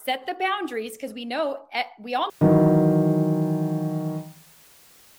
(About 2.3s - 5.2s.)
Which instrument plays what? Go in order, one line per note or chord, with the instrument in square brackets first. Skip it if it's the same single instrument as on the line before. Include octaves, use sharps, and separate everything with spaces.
[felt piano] D#3 E3 F#3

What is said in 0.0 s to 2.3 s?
set the boundaries because we know eh, we all